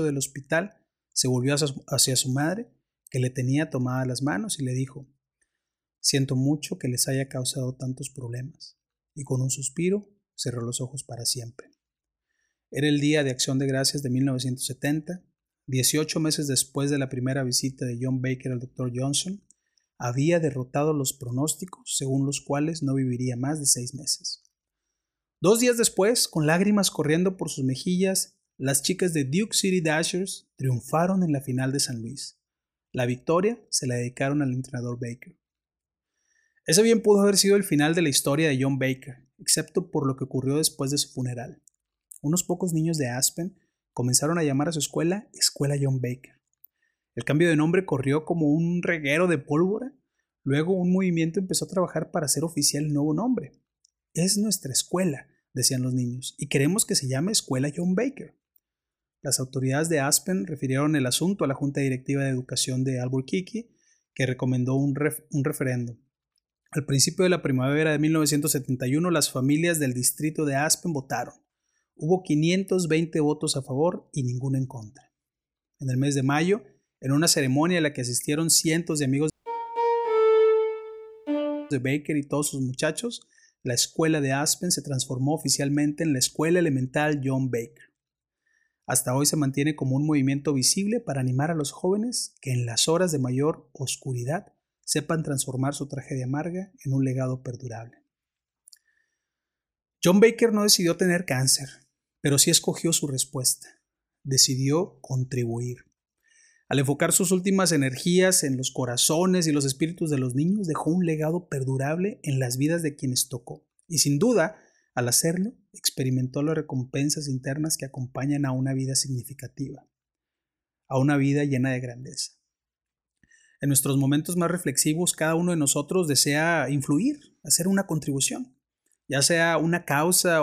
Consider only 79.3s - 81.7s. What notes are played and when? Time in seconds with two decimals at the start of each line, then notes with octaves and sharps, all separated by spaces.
79.47 A#4
79.76 A#4
80.06 A4
81.27 D4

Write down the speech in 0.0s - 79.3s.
del hospital, se volvió hacia su madre, que le tenía tomadas las manos, y le dijo, Siento mucho que les haya causado tantos problemas. Y con un suspiro cerró los ojos para siempre. Era el día de Acción de Gracias de 1970, 18 meses después de la primera visita de John Baker al Dr. Johnson, había derrotado los pronósticos según los cuales no viviría más de seis meses. Dos días después, con lágrimas corriendo por sus mejillas, las chicas de Duke City Dashers triunfaron en la final de San Luis. La victoria se la dedicaron al entrenador Baker. Ese bien pudo haber sido el final de la historia de John Baker, excepto por lo que ocurrió después de su funeral. Unos pocos niños de Aspen comenzaron a llamar a su escuela Escuela John Baker. El cambio de nombre corrió como un reguero de pólvora. Luego un movimiento empezó a trabajar para hacer oficial el nuevo nombre. Es nuestra escuela, decían los niños, y queremos que se llame Escuela John Baker. Las autoridades de Aspen refirieron el asunto a la Junta Directiva de Educación de Albuquerque, que recomendó un, un referéndum. Al principio de la primavera de 1971, las familias del distrito de Aspen votaron. Hubo 520 votos a favor y ninguno en contra. En el mes de mayo, en una ceremonia a la que asistieron cientos de amigos